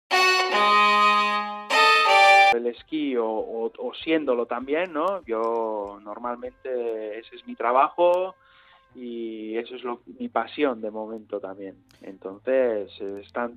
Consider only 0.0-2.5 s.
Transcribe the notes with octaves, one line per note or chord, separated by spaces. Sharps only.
F#4 F#5
G#3 D#5
A4 D#5
G4 D5